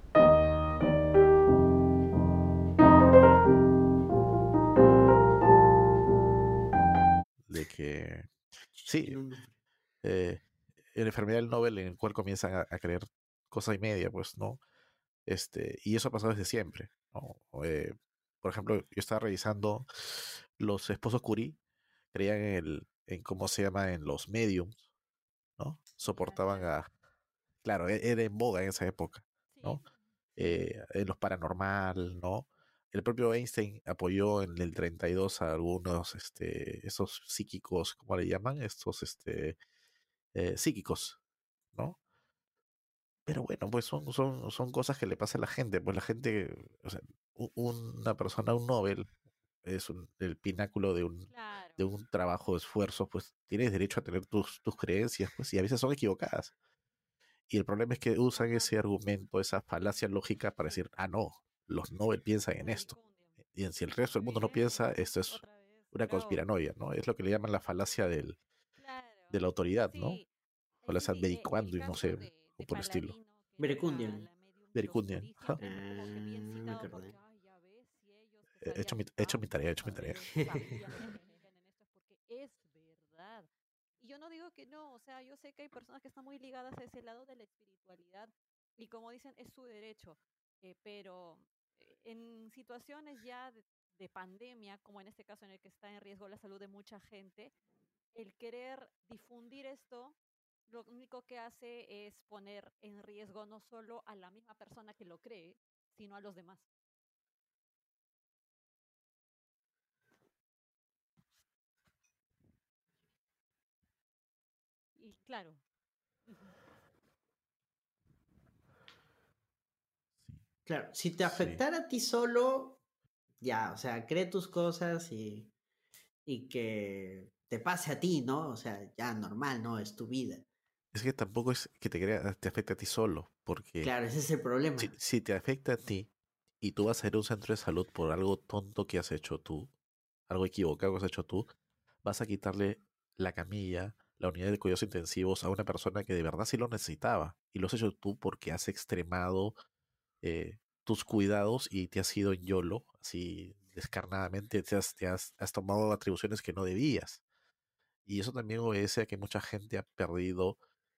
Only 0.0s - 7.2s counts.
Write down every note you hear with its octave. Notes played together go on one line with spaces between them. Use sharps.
D#2 D#3 D#5
D#2 D#3 D5
G4
F2 C3 D#3
F2 C3 D#3
F2 C3 D#3 D#4
C4
C5
A#4
F2 C3 D#3 G4
C2 A#2 F3 F4
F4
D#4
C2 A#2 F3 C4
A#4
C2 A#2 F3 A5
C2 A#2 F3
F2 D#3 G5
G5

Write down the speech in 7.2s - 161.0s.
de que sí, eh, la enfermedad del Nobel en el cual comienzan a, a creer cosa y media, pues, ¿no? Este, y eso ha pasado desde siempre, ¿no? Eh, por ejemplo, yo estaba revisando los esposos Curie, creían en el, en cómo se llama, en los mediums, ¿no? Soportaban a, claro, e- era en boga en esa época, ¿no? eh, en los paranormal, ¿no? El propio Einstein apoyó en el 32 a algunos, este, esos psíquicos, ¿cómo le llaman? Estos, este, eh, psíquicos, ¿no? Pero bueno, pues son, son, son cosas que le pasa a la gente. Pues la gente, o sea, u- una persona, un Nobel, es un- el pináculo de un, Claro. de un trabajo de esfuerzo, pues tienes derecho a tener tus, tus creencias, pues, y a veces son equivocadas. Y el problema es que usan ese argumento, esa falacia lógica para decir, ah, no, los Nobel piensan en esto. Y si el resto del mundo no piensa, esto es una conspiranoia, ¿no? Es lo que le llaman la falacia del, de la autoridad, ¿no? Falacia vericuando y no sé, o por el estilo. Verecundian. Verecundian. Ah. He hecho mi, he hecho mi tarea, he hecho mi tarea. es verdad. Y yo no digo que no, o sea, yo sé que hay personas que están muy ligadas a ese lado de la espiritualidad y como dicen, es su derecho, eh, pero eh, en situaciones ya de, de, pandemia, como en este caso en el que está en riesgo la salud de mucha gente, el querer difundir esto, lo único que hace es poner en riesgo no solo a la misma persona que lo cree, sino a los demás. Y claro. Claro, si te afectara sí. a ti solo, ya, o sea, cree tus cosas y, y que te pase a ti, ¿no? O sea, ya normal, ¿no? Es tu vida. Es que tampoco es que te, crea, te afecte a ti solo, porque... Claro, ese es el problema. Si, si, te afecta a ti y tú vas a ir a un centro de salud por algo tonto que has hecho tú, algo equivocado que has hecho tú, vas a quitarle la camilla, la unidad de cuidados intensivos a una persona que de verdad sí lo necesitaba. Y lo has hecho tú porque has extremado eh, tus cuidados y te has ido YOLO, así descarnadamente, te has, te has, has tomado atribuciones que no debías. Y eso también obedece a que mucha gente ha perdido